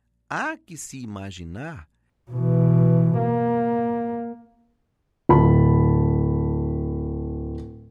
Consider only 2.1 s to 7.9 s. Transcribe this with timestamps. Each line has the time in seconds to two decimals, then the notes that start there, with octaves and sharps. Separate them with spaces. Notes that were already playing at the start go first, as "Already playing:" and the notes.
2.31 B2 E3
3.18 A#3
5.29 D1 A5 B5